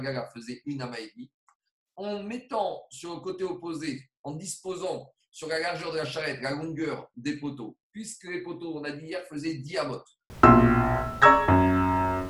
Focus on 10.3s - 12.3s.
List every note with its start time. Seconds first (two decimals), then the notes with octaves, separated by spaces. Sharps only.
10.43 A#1 B2 F4 E6
11.22 D5 A#5 C#6 E6 G#6 A#6
11.48 F#2